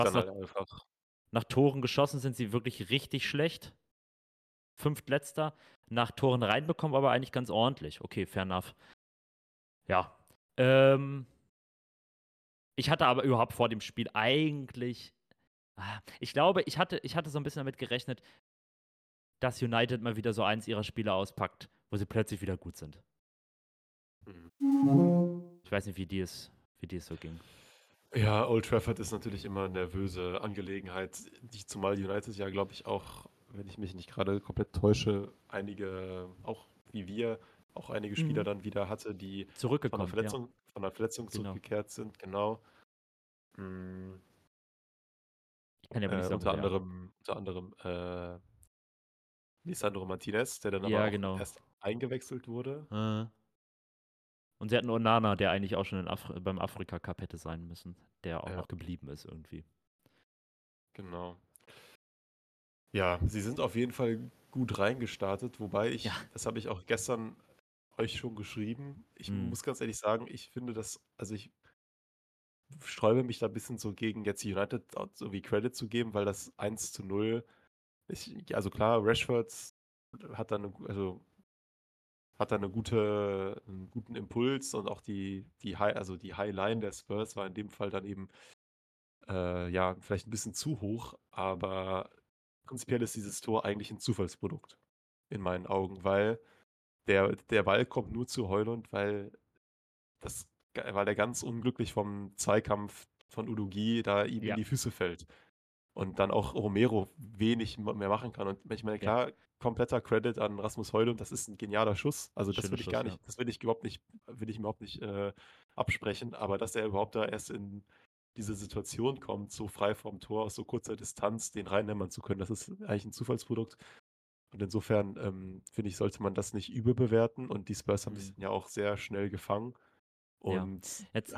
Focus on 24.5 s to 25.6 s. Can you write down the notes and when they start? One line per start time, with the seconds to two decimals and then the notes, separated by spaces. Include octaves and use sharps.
24.61 C#4
24.72 C#4
24.84 C#3
24.96 F3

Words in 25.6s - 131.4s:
Ich weiß nicht, wie die es, wie die es so ging. Ja, Old Trafford ist natürlich immer eine nervöse Angelegenheit, die zumal United ja, glaube ich, auch, wenn ich mich nicht gerade komplett täusche, einige, auch wie wir, auch einige Spieler mhm. dann wieder hatte, die von der Verletzung, ja. von der Verletzung genau. zurückgekehrt sind, genau. Mhm. Ich kann ja äh, nicht sagen, unter, anderem, unter anderem äh, Lisandro Martinez, der dann ja, aber genau. erst eingewechselt wurde. Äh. Und sie hatten Onana, der eigentlich auch schon Afri beim Afrika Cup hätte sein müssen, der auch ja. noch geblieben ist irgendwie. Genau. Ja, sie sind auf jeden Fall gut reingestartet, wobei ich, ja. das habe ich auch gestern euch schon geschrieben. Ich hm. muss ganz ehrlich sagen, ich finde das, also ich sträube mich da ein bisschen so gegen jetzt United so wie Credit zu geben, weil das 1 zu 0 ich, also klar, Rashford hat dann, eine, also hat dann eine gute, einen guten Impuls und auch die, die High, also die High Line der Spurs war in dem Fall dann eben äh, ja vielleicht ein bisschen zu hoch, aber prinzipiell ist dieses Tor eigentlich ein Zufallsprodukt in meinen Augen, weil der, der Ball kommt nur zu Heulund, weil das, weil der ganz unglücklich vom Zweikampf von Udogi da ihm ja. in die Füße fällt und dann auch Romero wenig mehr machen kann. Und ich meine, klar, ja. kompletter Credit an Rasmus Heulund, das ist ein genialer Schuss. Also das will ich gar nicht, ja. das will ich überhaupt nicht, will ich überhaupt nicht äh, absprechen, aber dass er überhaupt da erst in diese Situation kommt, so frei vom Tor aus so kurzer Distanz, den reinhämmern zu können, das ist eigentlich ein Zufallsprodukt. Und insofern ähm, finde ich, sollte man das nicht überbewerten. Und die Spurs haben mhm. sich ja auch sehr schnell gefangen und ja.